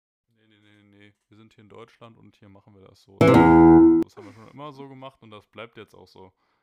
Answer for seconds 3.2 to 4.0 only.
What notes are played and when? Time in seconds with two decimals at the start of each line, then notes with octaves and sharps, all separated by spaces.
3.21 E3
3.27 C3
3.34 E2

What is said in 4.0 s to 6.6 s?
Das haben wir schon immer so gemacht und das bleibt jetzt auch so.